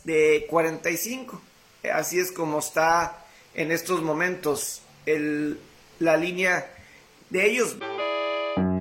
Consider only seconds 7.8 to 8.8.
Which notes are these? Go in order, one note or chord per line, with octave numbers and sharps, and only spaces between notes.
A2 G4
E4 G#4 D5
F#2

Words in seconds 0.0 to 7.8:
de 45. Así es como está en estos momentos el, la línea de ellos,